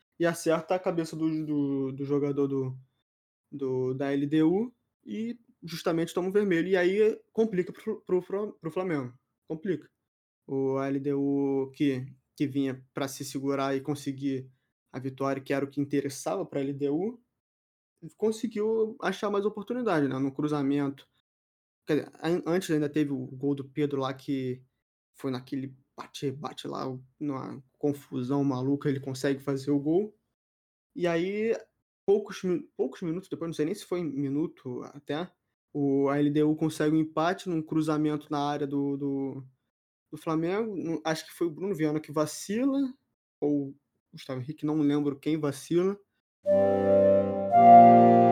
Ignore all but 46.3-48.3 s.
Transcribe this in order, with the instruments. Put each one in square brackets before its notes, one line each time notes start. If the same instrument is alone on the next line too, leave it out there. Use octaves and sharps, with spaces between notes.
[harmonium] G2 G3 C4 [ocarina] D5
[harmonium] A#2 F3 A#3 G4 [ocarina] F5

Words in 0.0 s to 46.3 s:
e acerta a cabeça do, do, do jogador do, do, da LDU e justamente toma o vermelho. E aí complica pro, pro, pro Flamengo. Complica. O LDU que, que vinha para se segurar e conseguir a vitória, que era o que interessava para a LDU, conseguiu achar mais oportunidade, né? No cruzamento. Dizer, antes ainda teve o gol do Pedro lá que foi naquele bate-bate lá, numa confusão maluca, ele consegue fazer o gol. E aí, poucos, poucos minutos depois, não sei nem se foi minuto até, o, a LDU consegue um empate num cruzamento na área do, do, do Flamengo. Acho que foi o Bruno Viana que vacila, ou Gustavo Henrique, não lembro quem vacila.